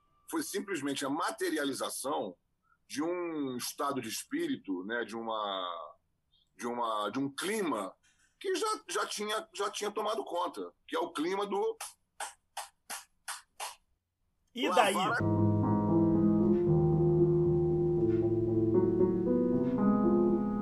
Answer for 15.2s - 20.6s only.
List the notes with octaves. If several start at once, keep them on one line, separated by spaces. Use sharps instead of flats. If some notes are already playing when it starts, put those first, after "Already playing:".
Already playing: G#2 E3
G#2
G#2
E3
G#3
F3
D#2
F3
F3
D#2
F3
A2
A2
A2
F#3
F#3
B3
C3
G#3
F3
F3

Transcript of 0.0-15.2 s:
foi simplesmente a materialização de um estado de espírito, né? De uma, de uma, de um clima que já, já tinha já tinha tomado conta, que é o clima do e daí? lavar